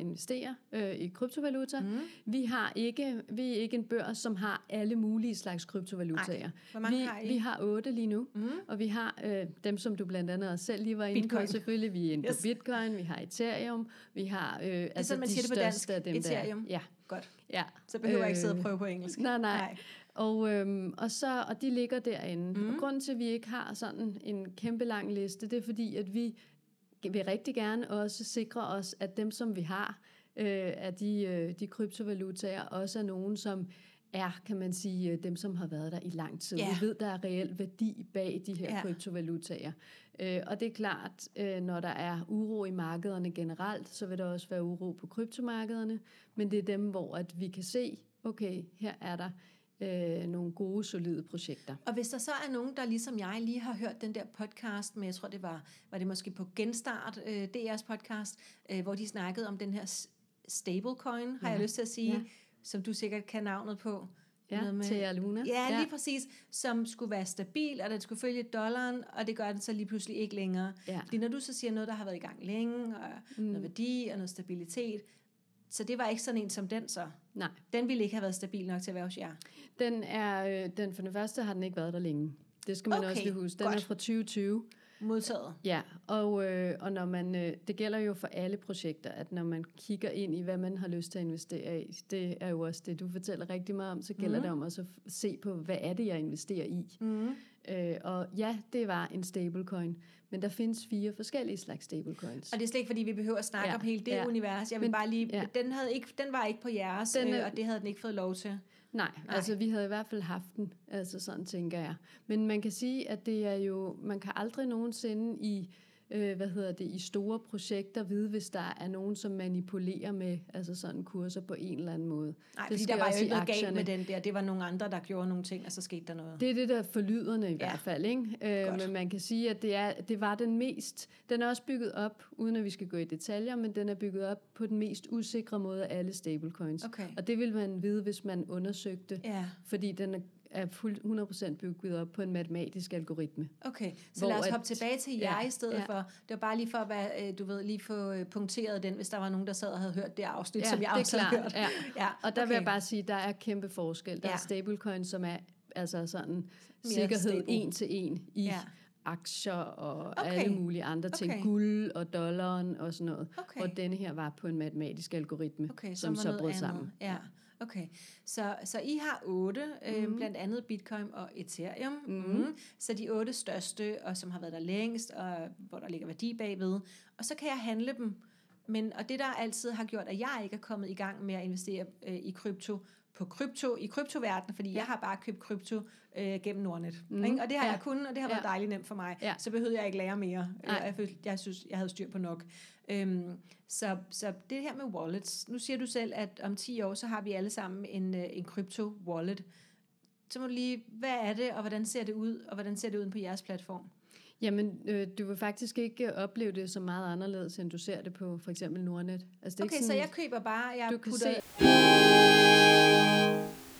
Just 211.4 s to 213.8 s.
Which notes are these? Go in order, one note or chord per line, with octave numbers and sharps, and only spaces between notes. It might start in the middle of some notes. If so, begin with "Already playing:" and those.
D#3 G#3 C4 E4 G4 G#4 G5 G#5